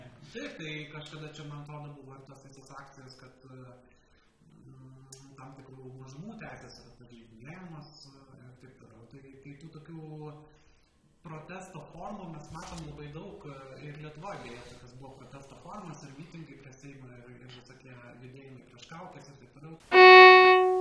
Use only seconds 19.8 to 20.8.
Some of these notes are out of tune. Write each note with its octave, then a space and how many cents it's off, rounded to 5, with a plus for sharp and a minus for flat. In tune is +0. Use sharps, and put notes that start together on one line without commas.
F#4 +0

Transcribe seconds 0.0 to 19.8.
Taip, tai kažkada čia, man atrodo, buvo ir tos visos akcijos, kad mm, tam tikrų mažumų teisės yra pažeidinėjimas ir taip toliau. Tai, tai tų tokių protesto formų mes matom labai daug ir Lietuvoje beje, tokias buvo protesto formas ir mitingai prie Seimo ir, ir visokie judėjimai prieš kaukės ir taip toliau.